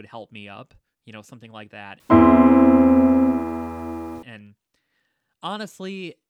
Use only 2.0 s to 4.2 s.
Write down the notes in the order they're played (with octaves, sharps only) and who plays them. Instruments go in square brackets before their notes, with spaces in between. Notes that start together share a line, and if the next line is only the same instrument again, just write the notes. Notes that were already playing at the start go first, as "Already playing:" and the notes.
[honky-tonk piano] E2 E4 C6 [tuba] C4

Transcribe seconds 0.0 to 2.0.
help me up, you know, something like that.